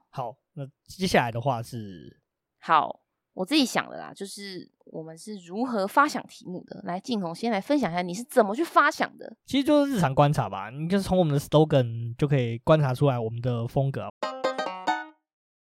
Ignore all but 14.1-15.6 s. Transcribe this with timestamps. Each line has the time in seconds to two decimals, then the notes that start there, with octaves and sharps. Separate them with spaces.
14.23 C4 C5 D#5
14.44 C4 C5 D#5
14.58 D#5 G5
14.66 F#3
14.87 D#4 F#5 A5